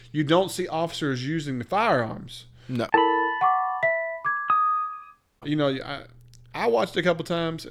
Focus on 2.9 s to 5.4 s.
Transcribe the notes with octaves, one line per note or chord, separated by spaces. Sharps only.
E4 A4 A#4 A5 B5
F#5 C#6 D6
E5 B6
D6 G#6
D#6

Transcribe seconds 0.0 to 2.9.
you don't see officers using the firearms. No.